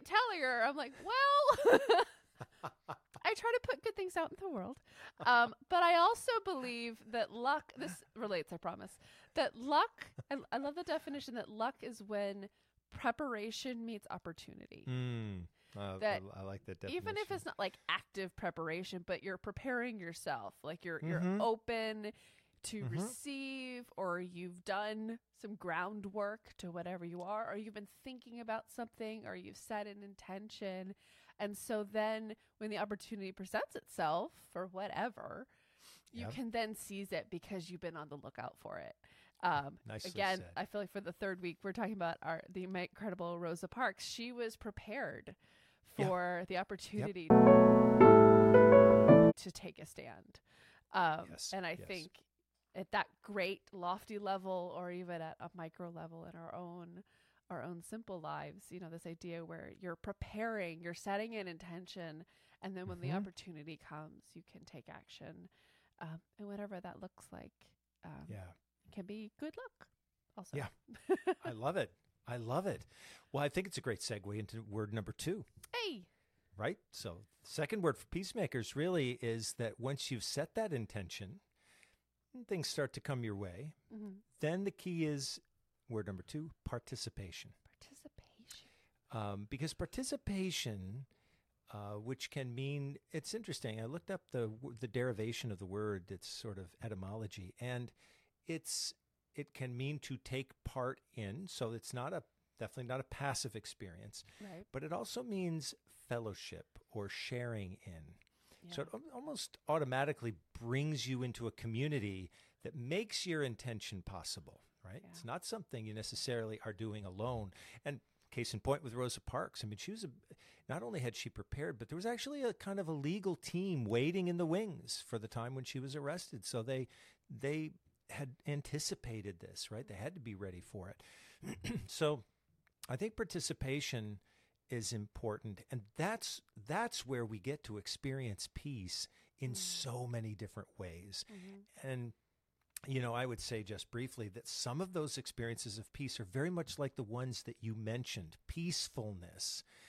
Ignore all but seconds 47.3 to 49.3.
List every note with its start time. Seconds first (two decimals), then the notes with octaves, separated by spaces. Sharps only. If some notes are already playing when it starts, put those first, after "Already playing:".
Already playing: B2 F#3 A3 B4
47.46 C#5
48.00 A2 G3 A4
48.54 B4
48.72 C#5
48.90 C#5
49.08 E3 A3 D5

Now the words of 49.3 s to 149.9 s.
to take a stand. Um, Yes, and I yes. think at that great lofty level or even at a micro level in our own our own simple lives, you know, this idea where you're preparing, you're setting an intention, and then when the Mhm. opportunity comes, you can take action. Um, and whatever that looks like um, yeah. can be good luck also. Yeah. I love it. I love it. Well, I think it's a great segue into word number two. Hey. right? So, second word for peacemakers really is that once you've set that intention, and things start to come your way. Mhm. Then the key is word number two participation. Participation. Um, because participation, uh, which can mean, it's interesting. I looked up the the derivation of the word, its sort of etymology, and it's it can mean to take part in. So it's not a definitely not a passive experience Right. but it also means fellowship or sharing in. Yeah. So it almost automatically brings you into a community that makes your intention possible, right? Yeah. It's not something you necessarily are doing alone. And case in point with Rosa Parks, I mean, she was a, not only had she prepared, but there was actually a kind of a legal team waiting in the wings for the time when she was arrested. So they they had anticipated this, right? They had to be ready for it. so I think participation is important and that's that's where we get to experience peace in mm. so many different ways. Mm-hmm. And you know, I would say just briefly that some of those experiences of peace are very much like the ones that you mentioned, peacefulness.